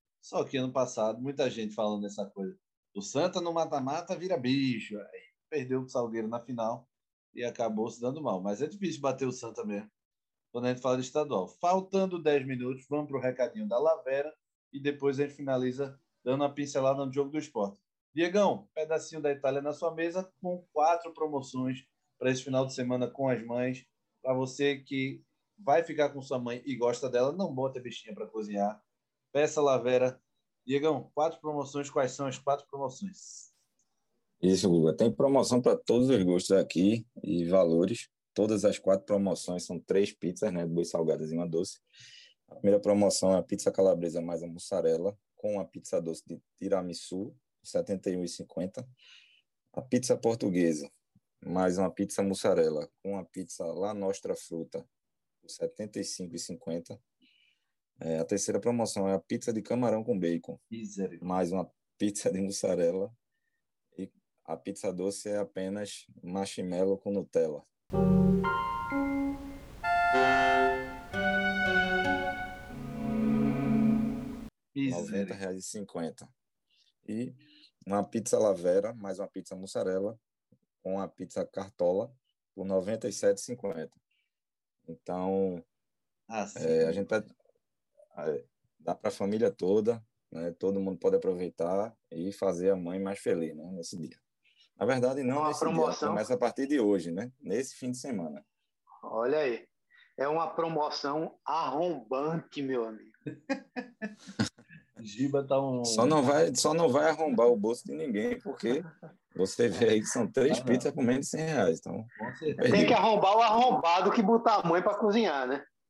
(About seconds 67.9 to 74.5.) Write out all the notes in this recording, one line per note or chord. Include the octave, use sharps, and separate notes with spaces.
G1 F#3 G4 A#4
A#5 C6 F6
C#4 C7
F5 A5
C3
G3 F#5
F#3
C#4
C#3 A3 B3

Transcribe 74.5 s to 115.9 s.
R$ 90,50. E uma pizza lavera, mais uma pizza mussarela, com a pizza cartola, por R$ 97,50. Então, ah, é, a gente tá, dá para a família toda né? Todo mundo pode aproveitar e fazer a mãe mais feliz, né? Nesse dia. Na verdade, não Uma nesse promoção. dia, começa a partir de hoje, né? Nesse fim de semana. Olha aí. É uma promoção arrombante, meu amigo. Giba tá um. Só não, vai, só não vai arrombar o bolso de ninguém, porque você vê aí que são três ah, pizzas com menos de 100 reais. Então, Tem que arrombar o arrombado que botar a mãe para cozinhar, né?